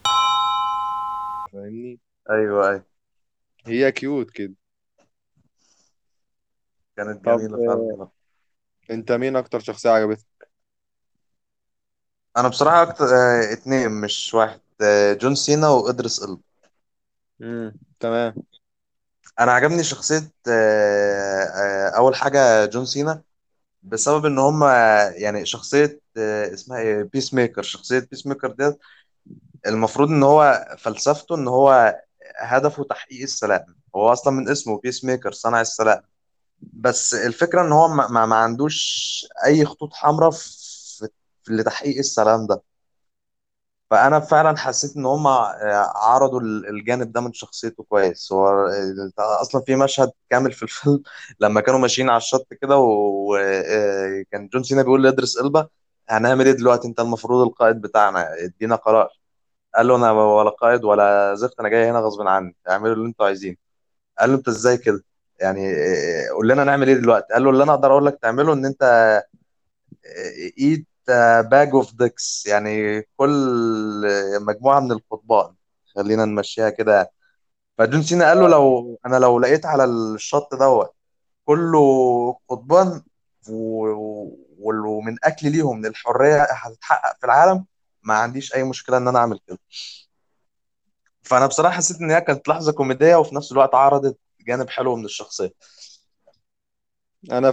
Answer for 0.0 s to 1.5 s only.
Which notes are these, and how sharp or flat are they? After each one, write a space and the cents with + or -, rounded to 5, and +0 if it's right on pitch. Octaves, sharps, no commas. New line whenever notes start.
G#5 +0 C6 -15 E6 +0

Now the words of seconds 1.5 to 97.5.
فاهمني؟ أيوه أيوه. هي cute كده. كانت طب جميلة آه، فعلا أنت مين أكتر شخصية عجبتك؟ أنا بصراحة أكتر آه، اتنين مش واحد. آه، جون سينا وإدريس إلبا. امم تمام. أنا عجبني شخصية آه، آه، أول حاجة جون سينا بسبب إن هم يعني شخصية آه، اسمها إيه Peacemaker شخصية Peacemaker ديت المفروض إن هو فلسفته إن هو هدفه تحقيق السلام. هو أصلا من اسمه Peacemaker صنع السلام. بس الفكرة إن هو ما, ما ما عندوش أي خطوط حمراء في لتحقيق السلام ده. فأنا فعلا حسيت إن هم عرضوا الجانب ده من شخصيته كويس. هو أصلا في مشهد كامل في الفيلم لما كانوا ماشيين على الشط كده وكان جون سينا بيقول لإدريس إلبا هنعمل إيه دلوقتي؟ أنت المفروض القائد بتاعنا ادينا قرار. قال له أنا ولا قائد ولا زفت أنا جاي هنا غصب عني اعملوا اللي أنتوا عايزينه. قال له أنت إزاي كده؟ يعني قول لنا نعمل إيه دلوقتي. قال له اللي أنا أقدر أقول لك تعمله إن أنت eat bag of dicks يعني كل مجموعة من القضبان. خلينا نمشيها كده. فجون سينا قال له لو أنا لو لقيت على الشط دوت كله قضبان ومن أكلي ليهم الحرية هتتحقق في العالم ما عنديش أي مشكلة إن أنا أعمل كده. فأنا بصراحة حسيت إن هي كانت لحظة كوميدية وفي نفس الوقت عرضت جانب حلو من الشخصية. أنا